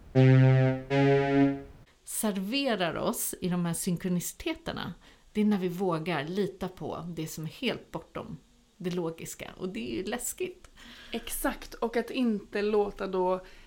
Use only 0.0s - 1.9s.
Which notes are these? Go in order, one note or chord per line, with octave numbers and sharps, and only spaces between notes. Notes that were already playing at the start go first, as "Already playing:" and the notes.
C3
C#3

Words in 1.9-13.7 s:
serverar oss i de här synkroniciteterna. Det är när vi vågar lita på det som är helt bortom det logiska. Och det är ju läskigt. Exakt, och att inte låta då